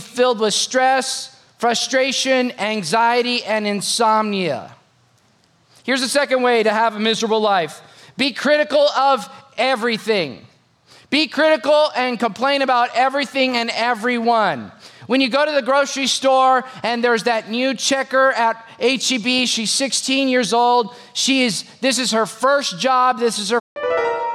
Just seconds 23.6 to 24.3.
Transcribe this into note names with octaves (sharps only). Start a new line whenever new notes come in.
D5
B4
E5
A#4
A#5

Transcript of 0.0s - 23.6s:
filled with stress, frustration, anxiety, and insomnia. Here's the second way to have a miserable life be critical of everything. Be critical and complain about everything and everyone. When you go to the grocery store and there's that new checker at HEB, she's 16 years old. She is this is her first job, this is her